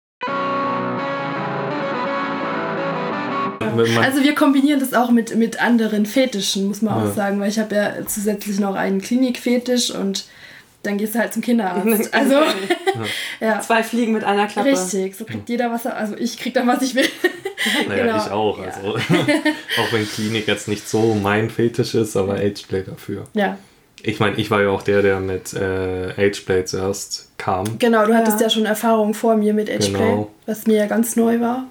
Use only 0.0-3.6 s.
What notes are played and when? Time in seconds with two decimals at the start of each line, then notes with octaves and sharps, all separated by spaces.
0.23 B4
0.28 B2 F#3 C#4 C#5
0.63 B2
0.68 F#3
0.99 C#3 E3 C#4 C#5
1.35 C#3 E3 G3
1.70 A2 F#3 D4 D5
1.82 C#4 C#5
1.94 B3 B4
2.06 A2 F#3 C#4 C#5
2.42 A2 E3 G3
2.77 A2 E3 G3 C#4 C#5
2.95 B3 B4
3.12 B2 G3 D4 D5
3.31 C#4 C#5